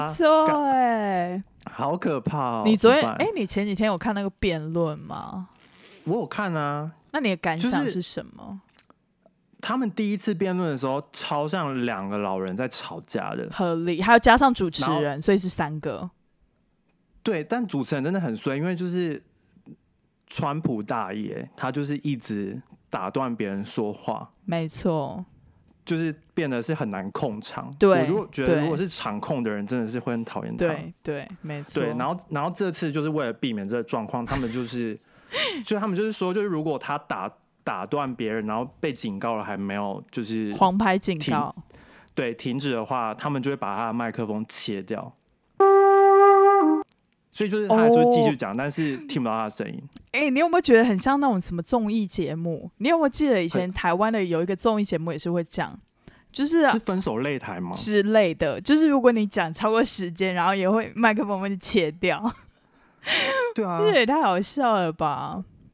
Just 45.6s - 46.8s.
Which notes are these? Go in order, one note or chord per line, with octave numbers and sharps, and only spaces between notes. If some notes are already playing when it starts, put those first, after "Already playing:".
Already playing: G4
D#4